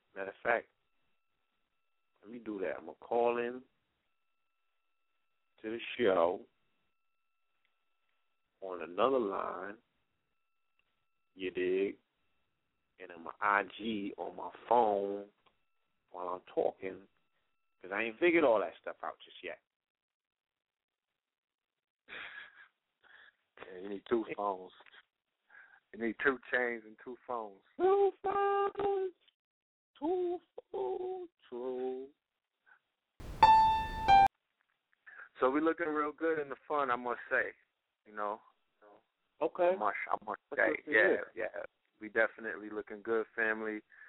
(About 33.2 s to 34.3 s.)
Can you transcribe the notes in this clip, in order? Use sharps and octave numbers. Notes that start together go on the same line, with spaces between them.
A5
G5